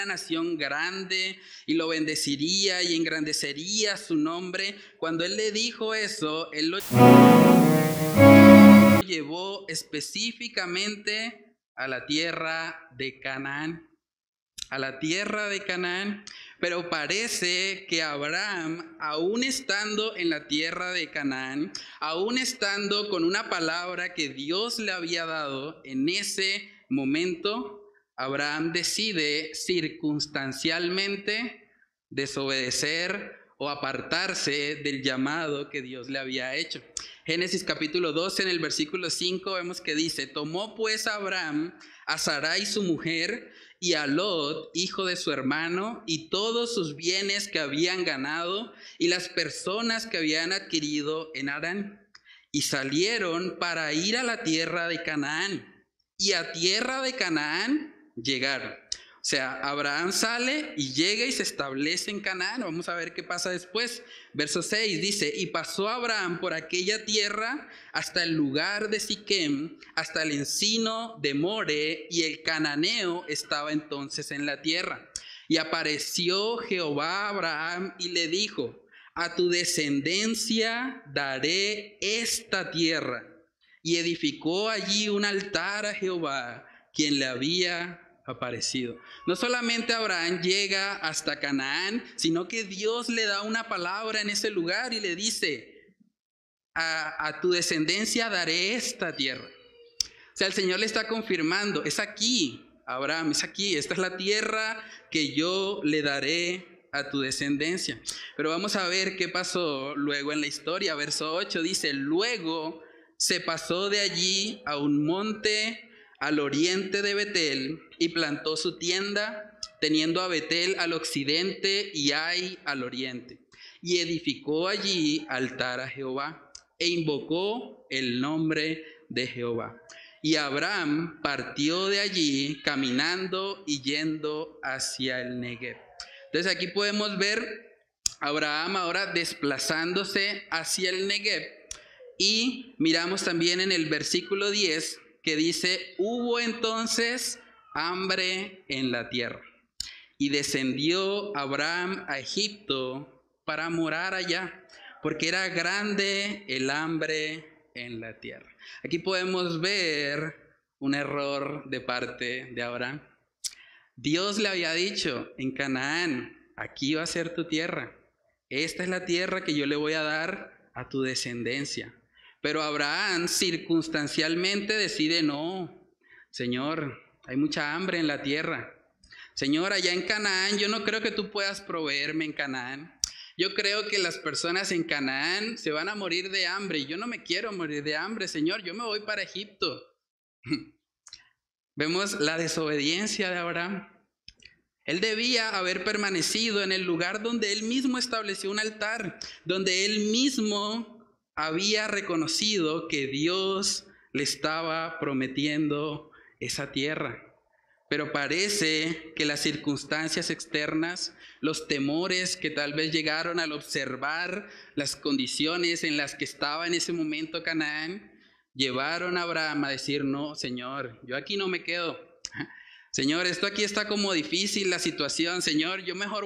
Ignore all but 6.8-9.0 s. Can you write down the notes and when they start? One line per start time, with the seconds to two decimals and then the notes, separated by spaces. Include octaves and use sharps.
6.94 B2 D#3 F3 A3 B3 C#4
7.56 D#3
8.16 G#2 C#3 G#3 C#4 E4 C#5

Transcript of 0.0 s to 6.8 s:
nación grande y lo bendeciría y engrandecería su nombre, cuando Él le dijo eso, Él lo